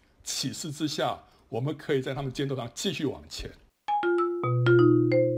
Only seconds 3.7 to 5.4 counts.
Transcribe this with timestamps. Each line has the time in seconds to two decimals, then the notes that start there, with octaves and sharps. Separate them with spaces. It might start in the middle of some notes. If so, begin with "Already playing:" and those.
3.88 G#5
4.03 F4
4.18 E6
4.44 B2
4.66 F4
4.79 D#4
5.12 C5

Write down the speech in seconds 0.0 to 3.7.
启示之下，我们可以在他们肩头上继续往前